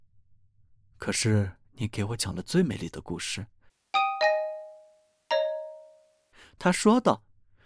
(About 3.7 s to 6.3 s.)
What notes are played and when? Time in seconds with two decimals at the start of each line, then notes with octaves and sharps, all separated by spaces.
3.94 G5 D#6 D#7
4.21 D#5 G#5 A#6
5.31 C#5 D#5 A#5